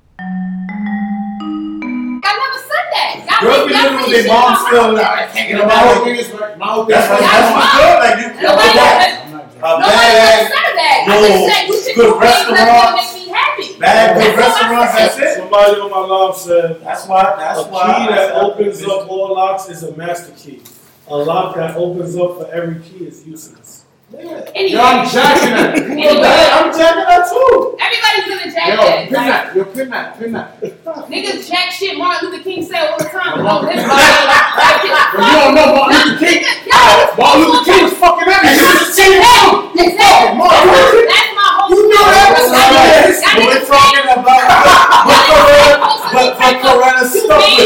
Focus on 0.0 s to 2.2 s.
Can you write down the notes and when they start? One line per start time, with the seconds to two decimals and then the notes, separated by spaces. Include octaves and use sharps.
0.19 F#3
0.69 G#3
0.86 G3
1.40 D#4
1.82 B3